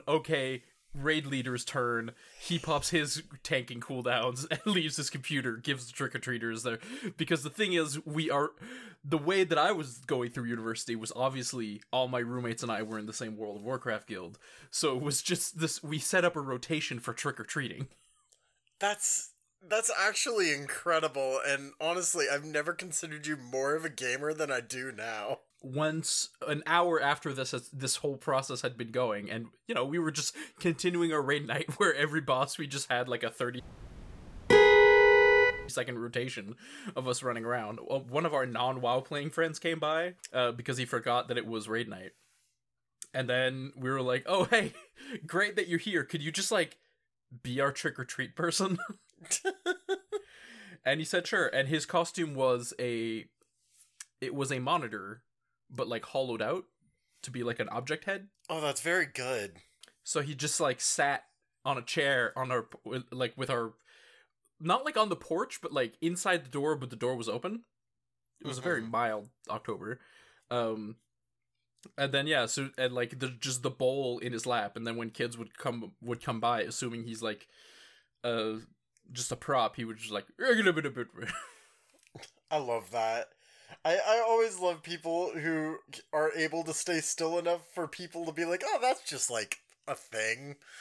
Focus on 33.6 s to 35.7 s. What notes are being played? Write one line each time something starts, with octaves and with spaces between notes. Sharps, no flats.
G#4 A#4 B4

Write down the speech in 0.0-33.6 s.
Okay, raid leader's turn. He pops his tanking cooldowns and leaves his computer, gives the trick or treaters there. Because the thing is, we are. The way that I was going through university was obviously all my roommates and I were in the same World of Warcraft guild. So it was just this. We set up a rotation for trick or treating. That's that's actually incredible, and honestly, I've never considered you more of a gamer than I do now. Once an hour after this this whole process had been going and you know we were just continuing our raid night where every boss we just had like a 30